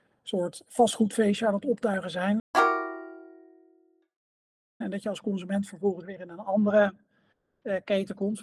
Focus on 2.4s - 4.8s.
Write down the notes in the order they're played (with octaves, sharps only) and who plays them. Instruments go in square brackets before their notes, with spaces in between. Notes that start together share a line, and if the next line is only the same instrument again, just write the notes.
[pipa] E4 F#4 G4 A#4